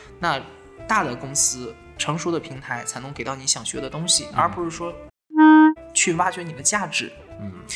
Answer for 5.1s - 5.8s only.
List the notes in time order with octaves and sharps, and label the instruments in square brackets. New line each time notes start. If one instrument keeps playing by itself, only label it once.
[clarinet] D#4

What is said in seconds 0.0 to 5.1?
那大的公司、成熟的平台才能给到你想学的东西，而不是说